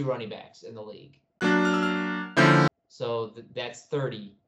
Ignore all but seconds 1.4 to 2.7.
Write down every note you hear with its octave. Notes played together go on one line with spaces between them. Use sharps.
F#3 A#3 D4 F#6
F6
E6
F6
D3 F3 A#3 C#4 E4 G6